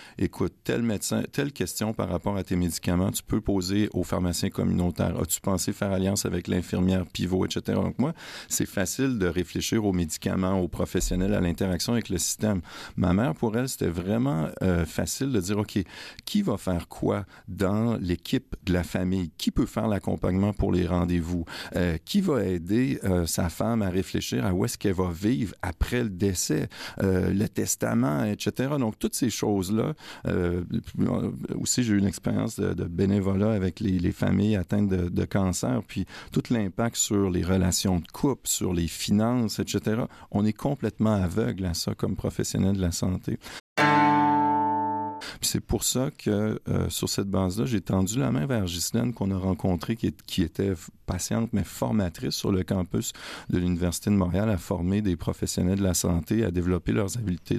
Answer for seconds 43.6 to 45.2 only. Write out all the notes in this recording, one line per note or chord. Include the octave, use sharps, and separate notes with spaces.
G#2 D3 D4